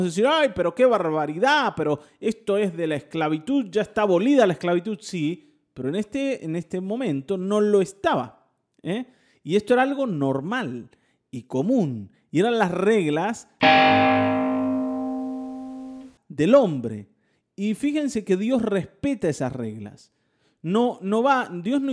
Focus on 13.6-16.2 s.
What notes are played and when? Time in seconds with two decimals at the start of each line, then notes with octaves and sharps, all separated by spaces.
13.63 C4 A#4 D#5 G5